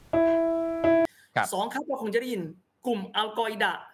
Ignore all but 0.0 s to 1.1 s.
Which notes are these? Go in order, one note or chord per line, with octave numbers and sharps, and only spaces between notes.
E4
E4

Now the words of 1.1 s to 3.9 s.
ครับสองครับเราคงจะได้ยินกลุ่มอัลกออิดะ